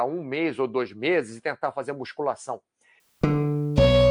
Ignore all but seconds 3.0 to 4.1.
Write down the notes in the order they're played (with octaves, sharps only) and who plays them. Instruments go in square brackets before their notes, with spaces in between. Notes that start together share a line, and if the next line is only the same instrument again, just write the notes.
[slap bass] D3
[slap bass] B1 [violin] C#5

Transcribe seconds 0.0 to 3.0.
um mês ou dois meses e tentar fazer musculação